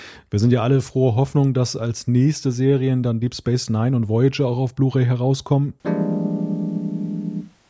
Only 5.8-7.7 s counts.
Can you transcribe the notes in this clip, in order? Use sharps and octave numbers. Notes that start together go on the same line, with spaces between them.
E3 F3 G3 G#3 A#3 D4